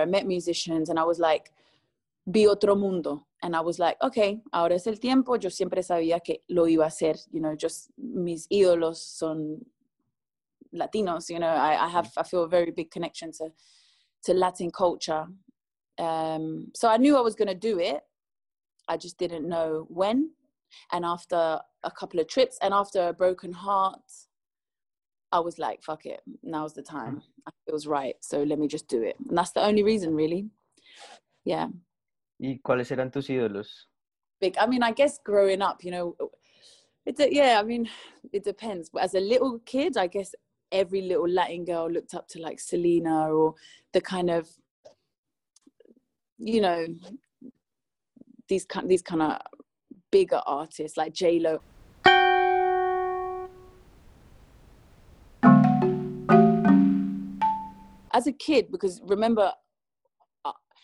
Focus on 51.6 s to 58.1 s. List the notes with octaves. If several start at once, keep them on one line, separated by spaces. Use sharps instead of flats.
F#4 G5
D3 F#3 G#3 B3
F#5
F#4
E3 A3 F#4 G4 F5
G3 C#4
A5